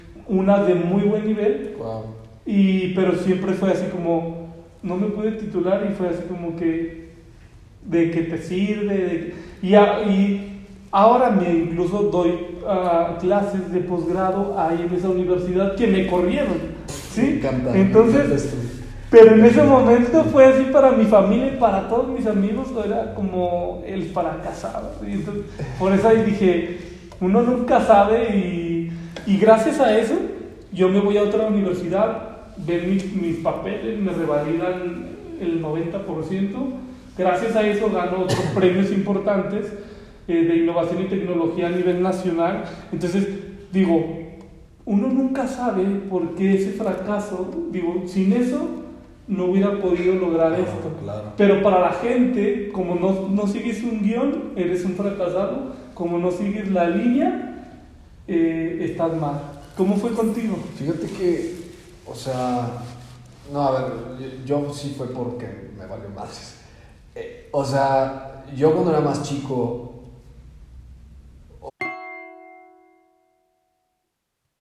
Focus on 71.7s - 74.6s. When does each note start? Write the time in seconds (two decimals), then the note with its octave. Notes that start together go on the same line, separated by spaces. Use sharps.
71.81 E4 F#4 C7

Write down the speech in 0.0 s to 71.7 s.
una de muy buen nivel, Wow. y, pero siempre fue así como, no me pude titular y fue así como que, de que te sirve, de y, a- y ahora me incluso doy ah, clases de posgrado ahí en esa universidad que me corrieron, ¿sí? Me encanta. me Entonces, encanta. Pero en ese momento fue así para mi familia y para todos mis amigos, era como el fracasado. Y entonces, por eso dije, uno nunca sabe y, y gracias a eso yo me voy a otra universidad, ven mis, mis papeles, me revalidan el 90%. Gracias a eso gano otros premios importantes eh, de innovación y tecnología a nivel nacional. Entonces, digo, uno nunca sabe por qué ese fracaso, digo, sin eso no hubiera podido lograr Claro, esto. claro. Pero para la gente, como no, no sigues un guion, eres un fracasado, como no sigues la línea, eh, estás mal. ¿Cómo fue contigo? Fíjate que, o sea, no, a ver, yo, yo sí fue porque me valió madres. Eh, o sea, yo cuando era más chico.